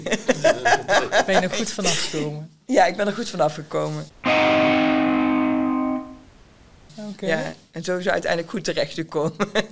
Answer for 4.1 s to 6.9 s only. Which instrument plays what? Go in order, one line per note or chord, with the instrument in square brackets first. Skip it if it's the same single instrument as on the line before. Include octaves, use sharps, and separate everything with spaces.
[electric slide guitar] C4 D#4 D#5 F#5